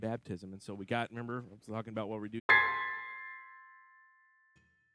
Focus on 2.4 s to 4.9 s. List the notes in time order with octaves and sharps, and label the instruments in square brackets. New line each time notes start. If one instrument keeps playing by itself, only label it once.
[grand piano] C6 G#6 A6 B6 C7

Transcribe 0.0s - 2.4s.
baptism. And so we got, remember, I was talking about what we do